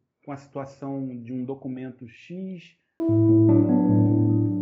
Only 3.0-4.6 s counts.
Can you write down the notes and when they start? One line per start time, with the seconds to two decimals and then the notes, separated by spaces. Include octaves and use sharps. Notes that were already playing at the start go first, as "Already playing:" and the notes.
Already playing: E4
3.09 A2
3.29 A2
3.49 F#3 D4
3.69 B3
3.89 A2
4.09 A2
4.30 F#3